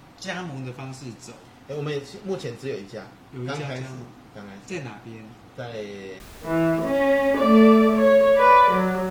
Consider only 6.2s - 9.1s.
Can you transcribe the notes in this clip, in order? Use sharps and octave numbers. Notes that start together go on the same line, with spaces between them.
E3
C#4
A3 D5
C#5
B4 D5
F#3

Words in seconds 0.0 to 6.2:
加盟的方式走。哎，我们也目前只有一家，有一家刚开始，刚开始在哪边？在